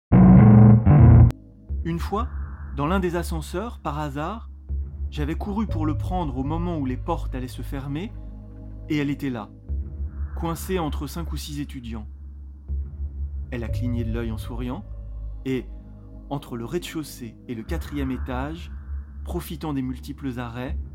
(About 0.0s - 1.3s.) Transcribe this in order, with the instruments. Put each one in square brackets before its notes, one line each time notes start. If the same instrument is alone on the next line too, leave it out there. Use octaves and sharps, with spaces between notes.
[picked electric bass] A#1 C3 E3 F#3
D1 A#2 G#3
G2 D3
A#1 E2 A#2 E3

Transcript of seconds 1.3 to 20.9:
Une fois, dans l'un des ascenseurs, par hasard, j'avais couru pour le prendre au moment où les portes allaient se fermer, et elle était là, coincée entre cinq ou six étudiants. Elle a cligné de l'œil en souriant, et, entre le rez-de-chaussée et le quatrième étage, profitant des multiples arrêts,